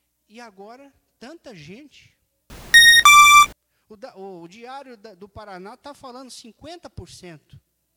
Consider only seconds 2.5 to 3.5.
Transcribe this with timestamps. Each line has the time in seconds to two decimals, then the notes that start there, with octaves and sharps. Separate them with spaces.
2.74 A#6
3.05 D6